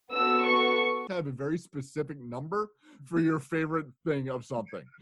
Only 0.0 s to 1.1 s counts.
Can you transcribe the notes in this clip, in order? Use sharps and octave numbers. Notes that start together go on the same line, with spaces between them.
B3 F#4 A4 E6
C#6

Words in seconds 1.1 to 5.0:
have a very specific number for your favorite thing of something.